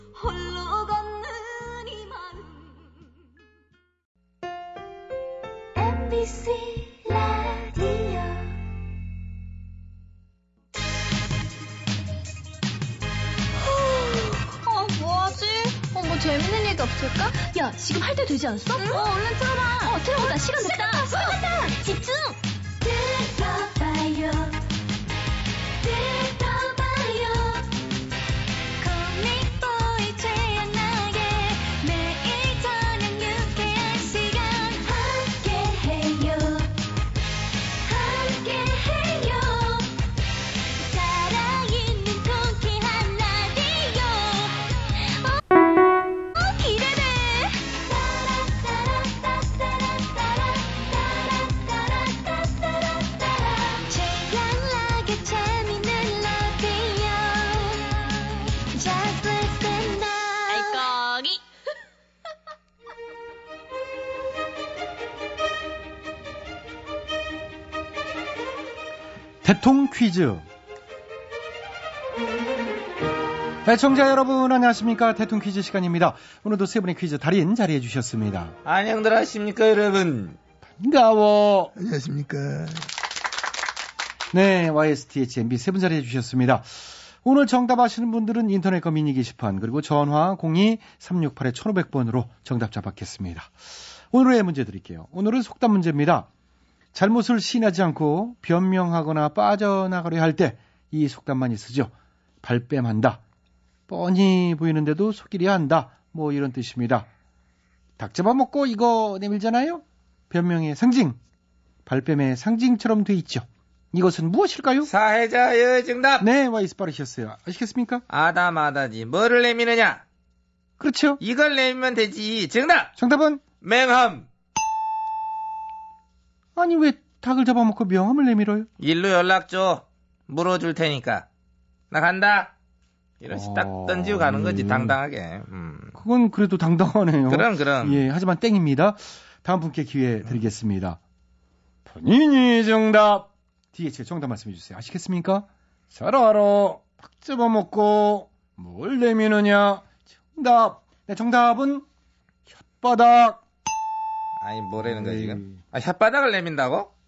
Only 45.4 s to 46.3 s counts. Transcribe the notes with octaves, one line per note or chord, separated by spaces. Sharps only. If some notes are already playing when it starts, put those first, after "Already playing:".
F#4
E4
F#4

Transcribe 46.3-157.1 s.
대통 퀴즈. 애청자 여러분 안녕하십니까 대통 퀴즈 시간입니다. 오늘도 세 분의 퀴즈 달인 자리해 주셨습니다. 안녕들 하십니까 여러분 반가워. 안녕하십니까. 네, YSTHMB 세 분 자리해 주셨습니다. 오늘 정답하시는 분들은 인터넷과 미니 게시판 그리고 전화 02-368-1500번으로 정답자 받겠습니다. 오늘의 문제 드릴게요. 오늘은 속담 문제입니다. 잘못을 시인하지 않고 변명하거나 빠져나가려 할 때 이 속담만이 쓰죠. 발뺌한다. 뻔히 보이는데도 속이려 한다. 뭐 이런 뜻입니다. 닭 잡아먹고 이거 내밀잖아요. 변명의 상징. 발뺌의 상징처럼 돼 있죠. 이것은 무엇일까요? 사회자의 정답 네, 와이스 빠르셨어요. 아시겠습니까? 아다마다지 뭐를 내미느냐 그렇죠. 이걸 내미면 되지 정답 정답은 맹함 아니 왜 닭을 잡아먹고 명함을 내밀어요? 일로 연락 줘 물어줄 테니까 나 간다 이러시 어, 딱 던지고 가는 거지 예. 당당하게 음. 그건 그래도 당당하네요. 그럼 그럼 예, 하지만 땡입니다. 다음 분께 기회 드리겠습니다. 본인이 정답. DH 정답 말씀해 주세요. 아시겠습니까? 잘 알아. 닭 잡아먹고 뭘 내미느냐? 정답. 네, 정답은 혓바닥. 아니 뭐라는 거야. 지금 아 혓바닥을 내민다고